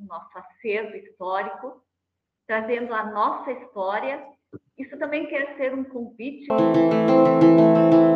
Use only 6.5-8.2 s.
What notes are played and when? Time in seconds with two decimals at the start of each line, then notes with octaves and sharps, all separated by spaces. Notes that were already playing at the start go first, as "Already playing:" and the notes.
Already playing: A3 C4
6.58 E3
6.74 E3
6.91 A3
7.08 C4
7.25 E3
7.41 E3
7.58 A3
7.75 C4
7.92 E3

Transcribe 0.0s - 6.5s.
nosso acervo histórico, trazendo a nossa história, isso também quer ser um convite